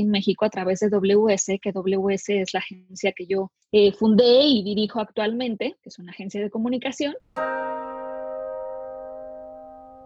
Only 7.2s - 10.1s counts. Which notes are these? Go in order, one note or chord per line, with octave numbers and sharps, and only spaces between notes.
C4 D#4 A#4